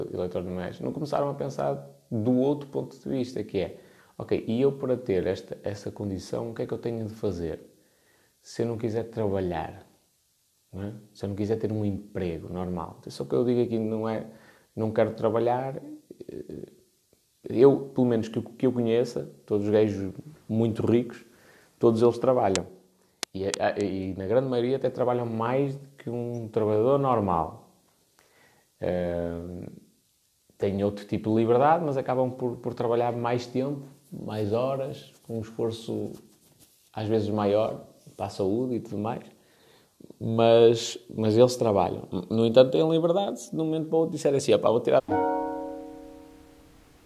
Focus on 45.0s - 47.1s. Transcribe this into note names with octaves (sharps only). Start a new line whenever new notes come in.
C#4 D#4 A#4 F#5